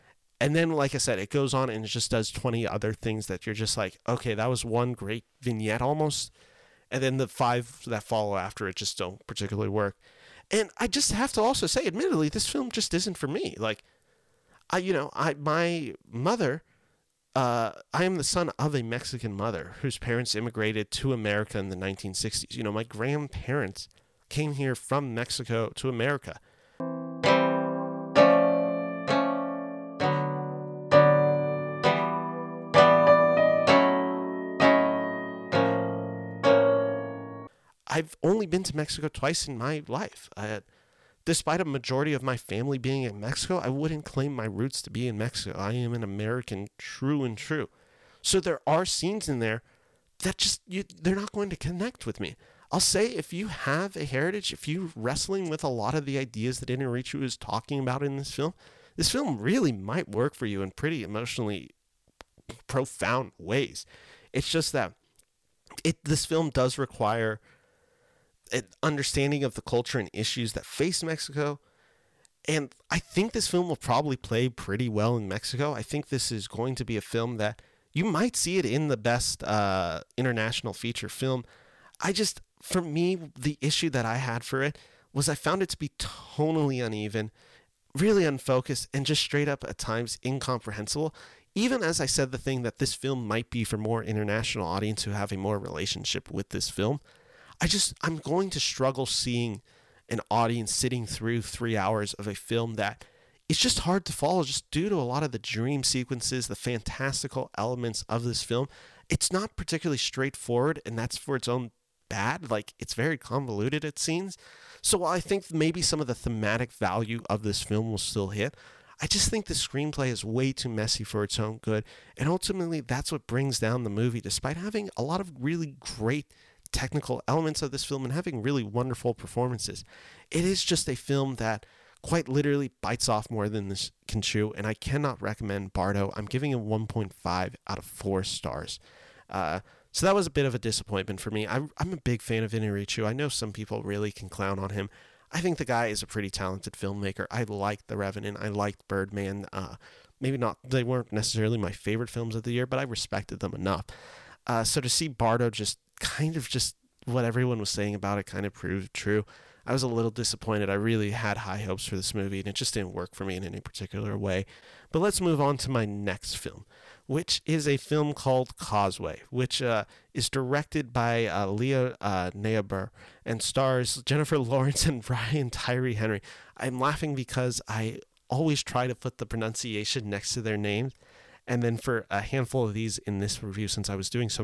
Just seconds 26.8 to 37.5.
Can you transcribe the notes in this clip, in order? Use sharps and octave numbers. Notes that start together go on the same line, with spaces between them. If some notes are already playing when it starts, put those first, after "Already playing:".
Already playing: E3 C4
E3 G3 C4
F3 A3 C#4 D5
F3 A3 C#4
D3 F#3 B3
D3 F#3 B3 D5
E3 G3 B3
E3 G3 B3 D5
D5
D#5
F#3 A3 C#4 E4 A4
F#3 A3 C#4 E4 A4 D#5
A2 F3 A#3 C#4
A2 F3 A#3 C#4 C#5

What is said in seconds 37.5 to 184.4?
I've only been to Mexico twice in my life. I, despite a majority of my family being in Mexico, I wouldn't claim my roots to be in Mexico. I am an American, true and true. So there are scenes in there that just you, they're not going to connect with me. I'll say if you have a heritage, if you're wrestling with a lot of the ideas that Inarritu is talking about in this film, this film really might work for you in pretty emotionally profound ways. It's just that it this film does require an understanding of the culture and issues that face Mexico. And I think this film will probably play pretty well in Mexico. I think this is going to be a film that you might see it in the best uh, international feature film. I just for me, the issue that I had for it was I found it to be tonally uneven, really unfocused, and just straight up at times incomprehensible. Even as I said the thing that this film might be for more international audience who have a more relationship with this film, I just I'm going to struggle seeing an audience sitting through three hours of a film that it's just hard to follow just due to a lot of the dream sequences, the fantastical elements of this film. It's not particularly straightforward, and that's for its own bad. Like it's very convoluted, it seems. So while I think maybe some of the thematic value of this film will still hit, I just think the screenplay is way too messy for its own good. And ultimately, that's what brings down the movie, despite having a lot of really great technical elements of this film and having really wonderful performances. It is just a film that quite literally bites off more than this can chew, and I cannot recommend Bardo. I'm giving it 1.5 out of 4 stars. Uh, so that was a bit of a disappointment for me. I'm, I'm a big fan of Inarritu. I know some people really can clown on him. I think the guy is a pretty talented filmmaker. I liked The Revenant. I liked Birdman. Uh, maybe not, they weren't necessarily my favorite films of the year, but I respected them enough. Uh, so to see Bardo just kind of just what everyone was saying about it kind of proved true. I was a little disappointed. I really had high hopes for this movie, and it just didn't work for me in any particular way. But let's move on to my next film, which is a film called Causeway, which uh, is directed by uh, Leah uh, Neubauer and stars Jennifer Lawrence and Brian Tyree Henry. I'm laughing because I always try to put the pronunciation next to their names. And then for a handful of these in this review, since I was doing so